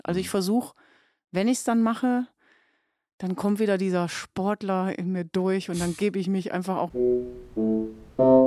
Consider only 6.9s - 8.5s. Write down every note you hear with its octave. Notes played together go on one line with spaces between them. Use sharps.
B2
A2
C3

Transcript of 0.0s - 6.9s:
Also ich mhm. versuche, wenn ich es dann mache, dann kommt wieder dieser Sportler in mir durch und dann gebe ich mich einfach auch